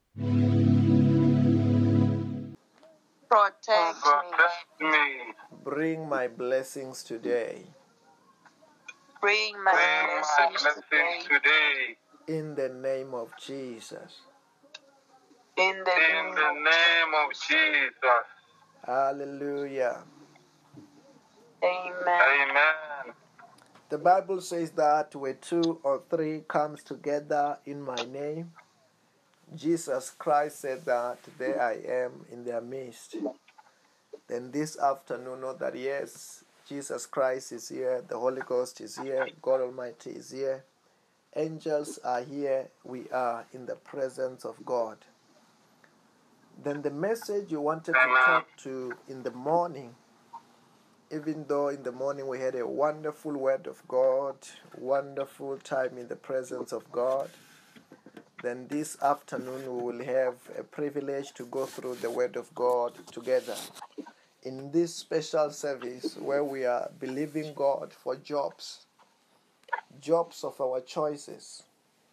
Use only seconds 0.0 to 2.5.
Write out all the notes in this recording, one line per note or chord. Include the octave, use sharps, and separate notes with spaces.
G#2 C#3 B3 E4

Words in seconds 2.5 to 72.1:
Protect me. Bring my blessings today. Bring Bring my my blessings today. today. In the name of Jesus. In the In the name name of Jesus. Hallelujah. Amen. Amen. The Bible says that where two or three comes together in my name, Jesus Christ said that there I am in their midst. Then this afternoon, know that yes, Jesus Christ is here, the Holy Ghost is here, God Almighty is here, angels are here, we are in the presence of God. Then the message you wanted to talk to in the morning even though in the morning we had a wonderful word of God, wonderful time in the presence of God, then this afternoon we will have a privilege to go through the word of God together. In this special service where we are believing God for jobs, jobs of our choices,